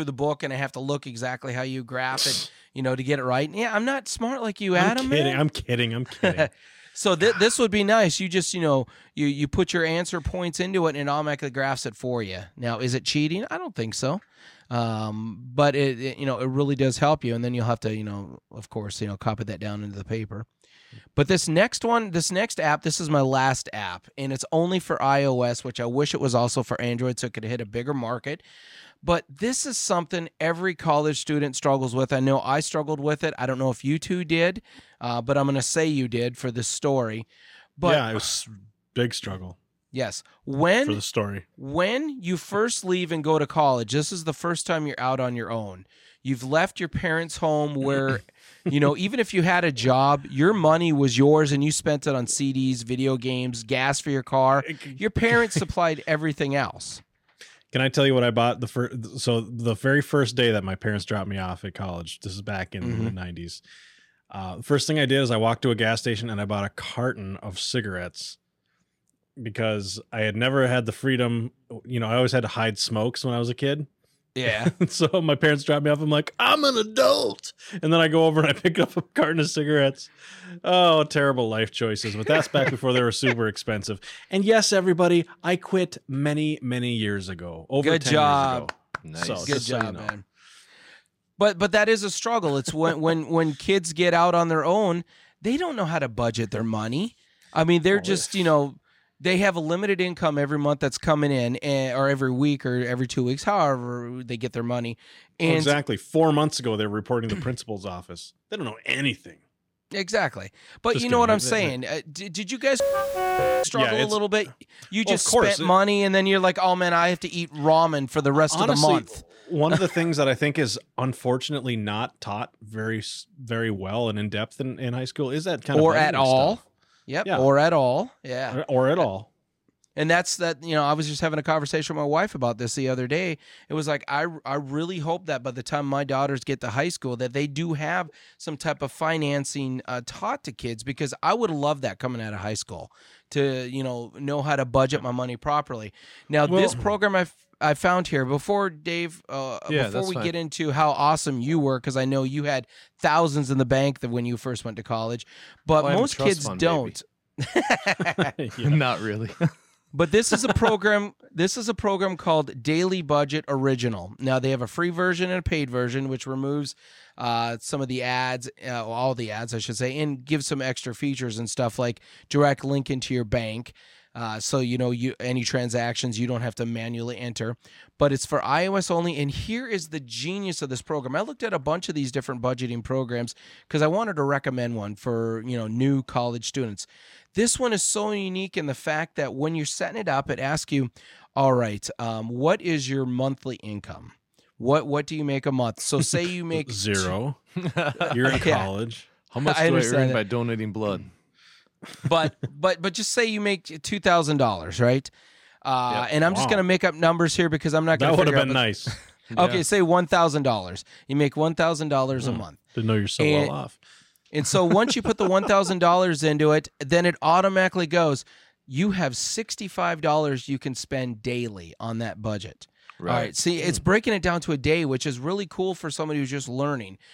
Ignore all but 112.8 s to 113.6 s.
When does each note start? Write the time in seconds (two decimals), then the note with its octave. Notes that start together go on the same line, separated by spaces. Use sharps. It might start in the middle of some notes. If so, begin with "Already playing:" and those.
Already playing: C#5
112.93 G4
113.15 F#4
113.39 C5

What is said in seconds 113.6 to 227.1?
struggle a little bit? You just course. spent money and then you're like, oh man, I have to eat ramen for the rest of the month. one of the things that I think is unfortunately not taught very, very well and in depth in, in high school is that kind Or of or at all. stuff. Yep. Yeah. Or at all. Yeah. or, or at all. And that's that, you know, I was just having a conversation with my wife about this the other day. It was like, I, I really hope that by the time my daughters get to high school, that they do have some type of financing uh, taught to kids because I would love that coming out of high school to, you know, know how to budget my money properly. Now, this program i I found here before Dave, uh, Yeah, before we fine. get into how awesome you were, because I know you had thousands in the bank when you first went to college, but Well, I have a most kids fund, don't. Not really. But this is a program. this is a program called Daily Budget Original. Now they have a free version and a paid version, which removes uh, some of the ads, uh, all the ads, I should say, and gives some extra features and stuff like direct link into your bank. Uh, so you know you any transactions you don't have to manually enter, but it's for iOS only. And here is the genius of this program. I looked at a bunch of these different budgeting programs because I wanted to recommend one for you know new college students. This one is so unique in the fact that when you're setting it up, it asks you, "All right, um, what is your monthly income? What what do you make a month?" So say you make Zero. You're in college. How much I do I earn that. by donating blood? But but but just say you make two thousand dollars, right? Uh, Yep. And I'm just gonna make up numbers here because I'm not That gonna. would have been nice. Okay, say one thousand dollars. You make one thousand dollars Hmm. a month, Didn't know you're so And- well off. and so once you put the one thousand dollars into it, then it automatically goes. You have sixty five dollars you can spend daily on that budget. All right. See, it's breaking it down to a day, which is really cool for somebody who's just learning.